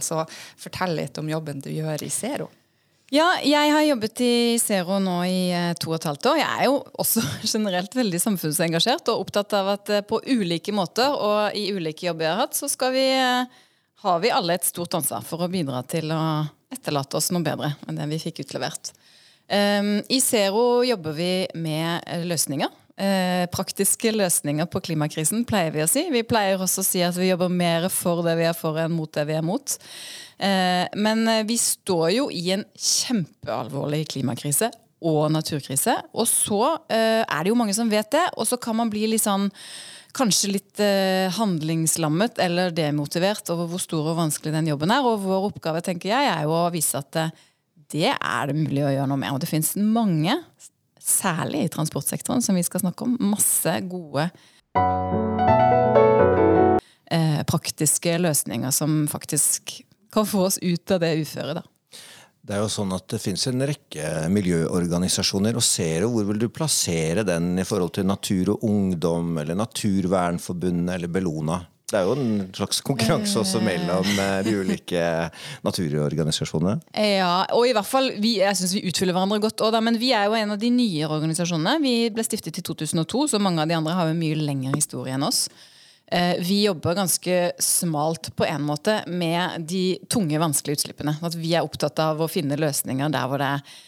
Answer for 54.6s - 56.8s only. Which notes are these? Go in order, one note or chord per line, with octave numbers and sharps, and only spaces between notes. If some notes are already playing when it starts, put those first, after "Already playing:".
F#2 F#5 B5
F#3 A3
F#5
B2 E5 A5
F#5
B4 E5
A3
A4 C#5
F#2 F#4 B4
B4
E4 A4
A4
F#3 A3 F#4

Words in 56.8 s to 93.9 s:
eh, praktiske løsninger som faktisk kan få oss ut av det uføret. da. Det er jo sånn at det finnes en rekke miljøorganisasjoner, og Zero, hvor vil du plassere den i forhold til Natur og Ungdom, eller Naturvernforbundet, eller Bellona? Det er jo en slags konkurranse også mellom eh, de ulike naturorganisasjonene. Ja, og i hvert fall, vi, jeg synes vi utfyller hverandre godt også, men vi er jo en av de nye organisasjonene. Vi ble stiftet i 2002, så mange av de andre har jo mye lengre historie enn oss. Eh, vi jobber ganske smalt på en måte med de tunge, vanskelige utslippene. At vi er opptatt av å finne løsninger der hvor det er